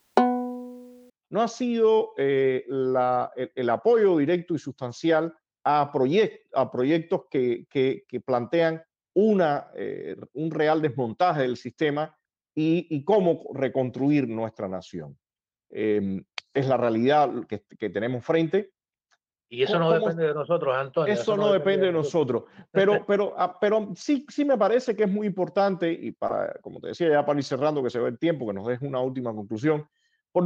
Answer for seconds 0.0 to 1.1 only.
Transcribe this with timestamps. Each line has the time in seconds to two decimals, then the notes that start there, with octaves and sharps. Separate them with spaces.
0.17 B3